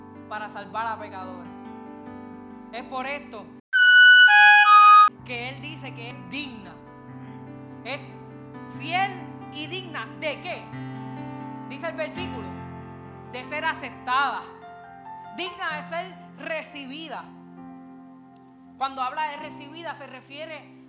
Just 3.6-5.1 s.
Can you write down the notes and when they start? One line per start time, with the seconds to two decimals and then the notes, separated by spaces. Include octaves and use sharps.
3.75 F#6
4.29 G#5
4.66 D#6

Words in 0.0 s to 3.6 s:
para salvar a pecadores. Es por esto